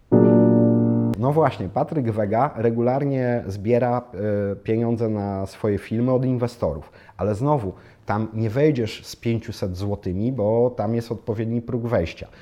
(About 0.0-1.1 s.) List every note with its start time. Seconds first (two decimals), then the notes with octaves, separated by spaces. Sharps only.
0.11 A#2 F#3 A#3 D4 G#4